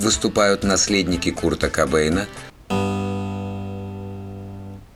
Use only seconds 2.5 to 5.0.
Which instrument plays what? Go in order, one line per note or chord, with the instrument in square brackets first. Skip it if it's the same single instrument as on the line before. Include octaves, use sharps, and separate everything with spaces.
[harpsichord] G2 B3